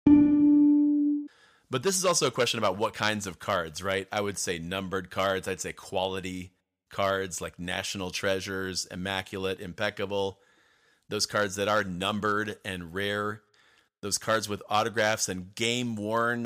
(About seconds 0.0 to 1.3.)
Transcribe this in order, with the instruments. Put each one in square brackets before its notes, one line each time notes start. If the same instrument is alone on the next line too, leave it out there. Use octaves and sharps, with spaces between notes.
[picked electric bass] D4